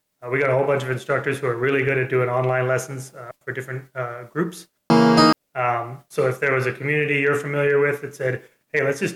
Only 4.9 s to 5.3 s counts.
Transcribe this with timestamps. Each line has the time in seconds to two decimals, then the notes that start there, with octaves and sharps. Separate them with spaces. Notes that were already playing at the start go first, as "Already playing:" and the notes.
Already playing: C#3 E3 A#3
5.17 D#4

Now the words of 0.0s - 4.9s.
uh, we got a whole bunch of instructors who are really good at doing online lessons uh, for different uh, groups